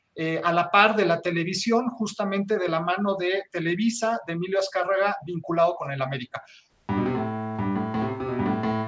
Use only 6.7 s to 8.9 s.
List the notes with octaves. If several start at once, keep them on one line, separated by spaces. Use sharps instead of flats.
G2
B2
C3
A2
G2
A2
A2
C3
C3
B2
G2
A2
A2